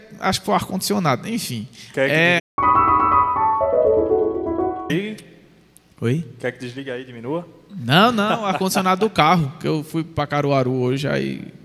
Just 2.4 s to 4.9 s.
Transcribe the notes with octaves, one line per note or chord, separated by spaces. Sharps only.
C#6
B5 D#6
C#6 E6
B5 D#6
C#6 E6
B5 D#6
A5 C#6
C#5 E5
B4 D#5
A4 C#5
E4 G#4
F#4 A4
E4 G#4
F#4
E4
F#4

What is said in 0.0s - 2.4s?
acho que foi ar-condicionado, enfim. Quer que é...